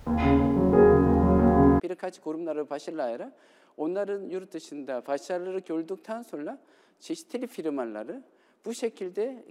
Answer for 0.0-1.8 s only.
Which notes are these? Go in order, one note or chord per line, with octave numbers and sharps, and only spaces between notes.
D#2
C#3
D#2
F#3
D#2 G#4 A#4
C#3
D#2
F#3
D#2
C#3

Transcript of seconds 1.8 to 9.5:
birkaç kurumları başlayarak onların yurt dışında başarıları gördükten sonra çeşitli firmaları bu şekilde